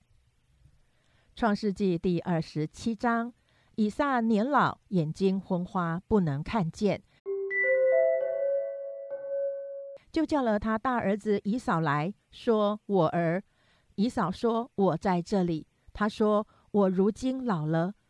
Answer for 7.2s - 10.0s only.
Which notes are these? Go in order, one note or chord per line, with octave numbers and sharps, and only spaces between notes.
G4
B6
C5
E5
C#5
C#5